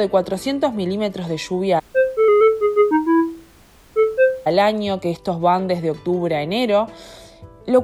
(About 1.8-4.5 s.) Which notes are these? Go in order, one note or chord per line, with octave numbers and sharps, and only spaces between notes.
C5
A4
G#4
A4
G#4
G#4
D#4
E4
A4
C5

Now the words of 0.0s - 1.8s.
de 400 milímetros de lluvia